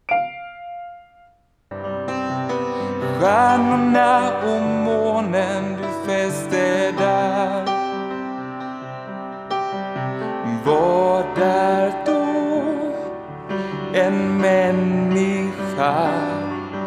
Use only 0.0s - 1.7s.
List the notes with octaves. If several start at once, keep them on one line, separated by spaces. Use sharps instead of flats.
F5 D7